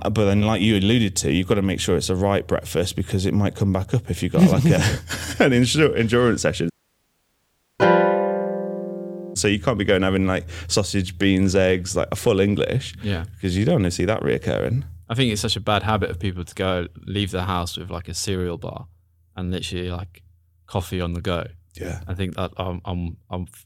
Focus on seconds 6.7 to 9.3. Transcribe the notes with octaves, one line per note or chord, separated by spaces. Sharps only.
F3 G3 F4 B4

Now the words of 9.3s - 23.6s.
So you can't be going having like sausage, beans, eggs, like a full English. Yeah. Because you don't want to see that reoccurring. I think it's such a bad habit of people to go leave the house with like a cereal bar and literally like coffee on the go. Yeah. I think that I'm I'm I'm